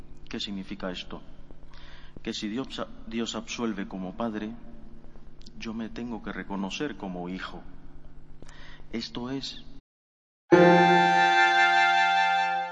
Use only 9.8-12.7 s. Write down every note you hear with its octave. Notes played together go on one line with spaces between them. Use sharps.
F3 F5 G5 A5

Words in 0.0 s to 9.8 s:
¿Qué significa esto? Que si Dios, Dios absuelve como Padre, yo me tengo que reconocer como hijo. Esto es